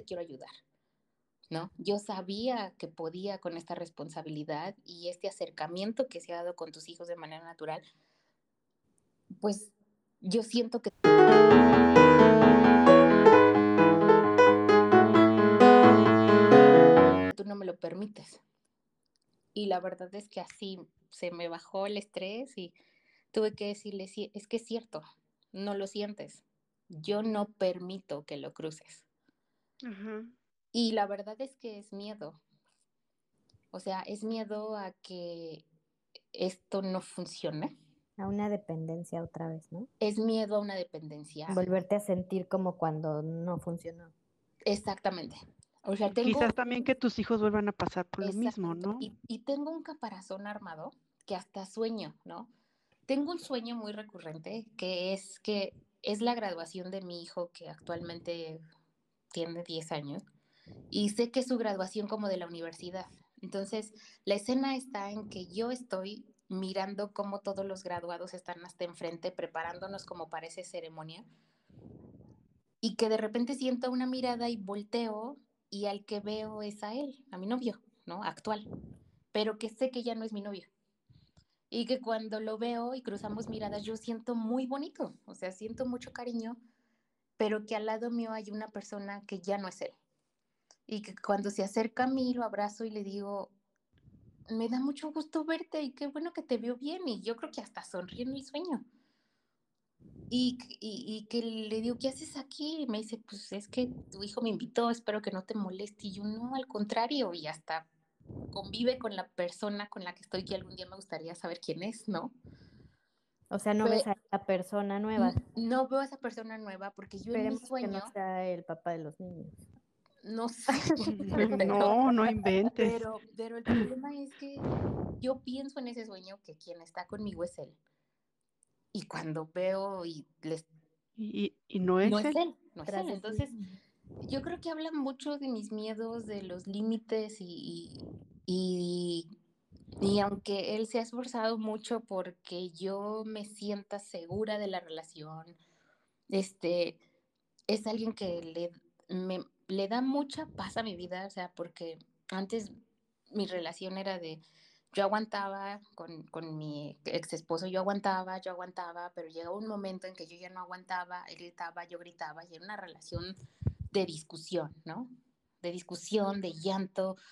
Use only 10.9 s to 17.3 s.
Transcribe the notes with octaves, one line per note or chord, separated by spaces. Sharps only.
D#3 G#4
F#4
A3 G#4
E2
E2
D#3 B4
A3
E2
E2
E3 C#5
G#3
A4
G#2 B4
G#2
E3 B4
G#3
A4
G#2
B4
G#2
G#3 G#4
A2 F#4
A2 E4
G#3
G#3 B3
A2
A2
G#3
C#3 B3
E3
F#2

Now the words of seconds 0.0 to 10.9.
quiero ayudar, ¿no? Yo sabía que podía con esta responsabilidad y este acercamiento que se ha dado con tus hijos de manera natural, pues yo siento que